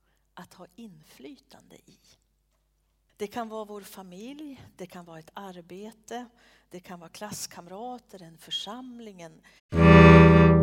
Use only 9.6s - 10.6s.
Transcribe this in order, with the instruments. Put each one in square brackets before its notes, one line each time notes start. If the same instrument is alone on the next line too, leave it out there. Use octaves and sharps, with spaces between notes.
[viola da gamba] E2 G3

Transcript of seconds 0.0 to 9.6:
att ha inflytande i. Det kan vara vår familj, det kan vara ett arbete, det kan vara klasskamrater, en församling, en,